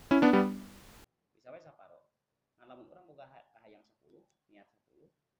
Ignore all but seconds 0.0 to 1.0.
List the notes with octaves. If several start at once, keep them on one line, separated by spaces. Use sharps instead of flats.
C#4 E4
B3 D4
G3 B3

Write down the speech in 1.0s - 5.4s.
bisa we saparo nah lamun urang boga ha- kahayang 10 niat 10